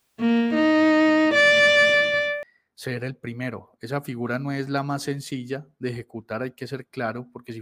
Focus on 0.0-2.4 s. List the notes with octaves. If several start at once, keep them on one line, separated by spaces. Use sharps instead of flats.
A#3
D#4
D5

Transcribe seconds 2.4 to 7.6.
ser el primero. Esa figura no es la más sencilla de ejecutar, hay que ser claro, porque si